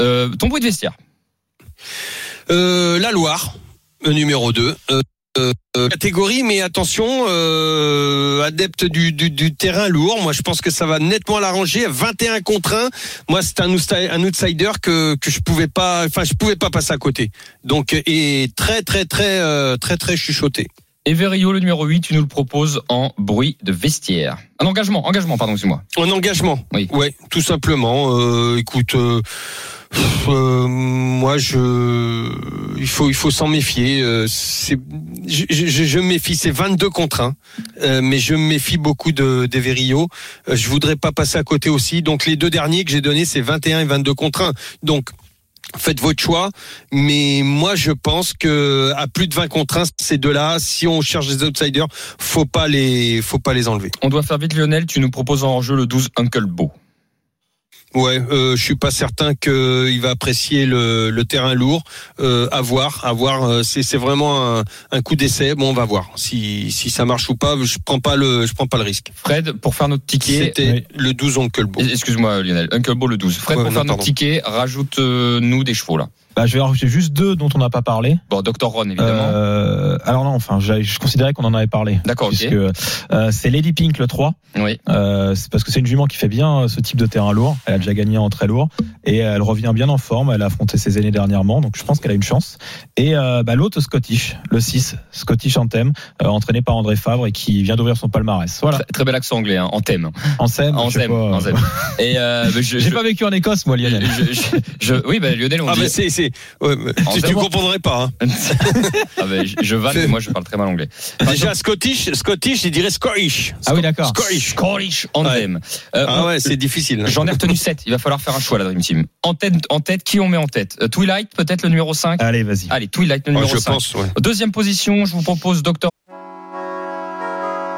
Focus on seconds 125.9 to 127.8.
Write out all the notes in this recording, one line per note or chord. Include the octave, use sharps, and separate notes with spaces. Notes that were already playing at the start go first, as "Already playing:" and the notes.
F#3 C#4 E4
F#4
A#4
G#4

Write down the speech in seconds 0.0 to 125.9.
Euh, ton bruit de vestiaire Euh, la Loire, numéro 2. Euh, euh, catégorie, mais attention, euh, adepte du, du, du terrain lourd. Moi, je pense que ça va nettement l'arranger. 21 contre 1. Moi, c'est un, un outsider que, que je pouvais pas, enfin, je pouvais pas passer à côté. Donc, et très, très, très, euh, très, très chuchoté. Everio le numéro 8, tu nous le proposes en bruit de vestiaire. Un engagement, engagement, pardon, excuse-moi. En engagement. Oui. Ouais, tout simplement. Euh, écoute, euh, euh, moi je, il faut, il faut s'en méfier. Euh, c'est, je, je, je méfie. C'est 22 contre 1, euh, mais je méfie beaucoup de des Verillo. Euh, je voudrais pas passer à côté aussi. Donc les deux derniers que j'ai donnés, c'est 21 et 22 contre 1. Donc Faites votre choix, mais moi je pense que à plus de 20 contre 1, ces deux-là, si on cherche des outsiders, faut pas les, faut pas les enlever. On doit faire vite Lionel, tu nous proposes en jeu le 12 Uncle Beau. Ouais, euh, je suis pas certain qu'il va apprécier le, le terrain lourd. Euh, à voir, à voir. euh, c'est, c'est vraiment un, un coup d'essai. Bon, on va voir si, si ça marche ou pas. Je prends pas le, je prends pas le risque. Fred, pour faire notre ticket. C'était le 12 Oncle Beau. Excuse-moi Lionel, Uncle Beau le 12. Fred, Ouais, pour non, faire notre ticket, rajoute-nous des chevaux là. Bah, je vais en rajouter juste deux dont on n'a pas parlé. Bon, Dr. Ron, évidemment. Euh, alors non, enfin, je, je considérais qu'on en avait parlé. D'accord, ok. Puisque euh, c'est Lady Pink le 3. Oui. Euh, c'est parce que c'est une jument qui fait bien euh, ce type de terrain lourd. Elle a déjà gagné en très lourd et elle revient bien en forme. Elle a affronté ses aînés dernièrement, donc je pense qu'elle a une chance. Et euh, bah, l'autre Scottish, le 6, Scottish Anthem, euh, entraîné par André Fabre et qui vient d'ouvrir son palmarès. Voilà. Très, très bel accent anglais, hein, en thème. En scène, En thème, en thème. Et je, J'ai je- pas vécu en Écosse, moi, Lionel. je- je- je- oui, bah, Lionel, on Ah dit. bah c'est c'est ouais, tu, tu comprendrais pas. hein. Ah je, je vanne, mais moi je parle très mal anglais. Déjà Scottish, Scottish, il dirait Scottish. Ah oui, d'accord. Scottish. Scottish Anthem. Euh, Ah on- ouais, c'est difficile. là. J'en ai retenu 7. Il va falloir faire un choix, la Dream Team. En tête, en tête qui on met en tête? Euh, Twilight, peut-être le numéro 5 Allez, vas-y. Allez, Twilight, le Ouais, numéro je 5. pense. Ouais. Deuxième position, je vous propose Dr.